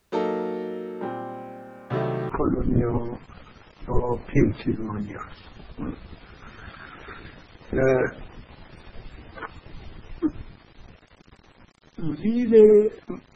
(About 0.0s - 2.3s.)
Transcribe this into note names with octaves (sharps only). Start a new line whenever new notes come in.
F#3 A#3 D#4 A4
A#2 G3 C4
C2 C3 D#3 F#3 A3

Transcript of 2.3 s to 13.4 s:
کلونی ها با پنسیلوانیا زیر